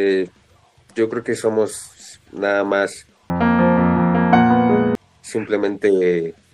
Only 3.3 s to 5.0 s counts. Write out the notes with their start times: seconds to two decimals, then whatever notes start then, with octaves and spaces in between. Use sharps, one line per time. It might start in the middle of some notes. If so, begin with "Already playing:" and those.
Already playing: F2
3.40 A#3
3.59 F3
3.77 F2
3.96 F2
4.15 A#3
4.32 A#2 F#5
4.50 B3
4.69 G#3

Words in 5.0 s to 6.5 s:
simplemente